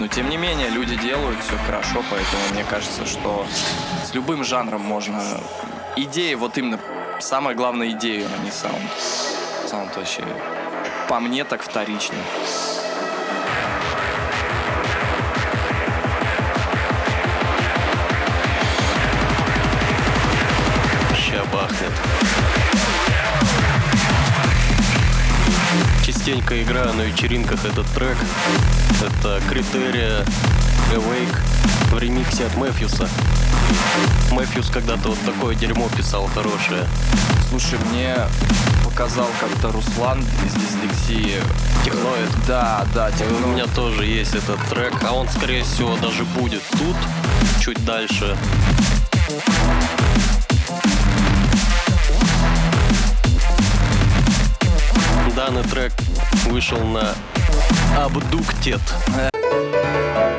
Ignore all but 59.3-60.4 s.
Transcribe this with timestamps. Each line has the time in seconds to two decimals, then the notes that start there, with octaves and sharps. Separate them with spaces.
59.34 A4
59.43 B4
59.51 D3 A4 C#5
59.73 B4 D5
59.83 D2
59.94 A4 C#5
60.15 A3 C#5 E5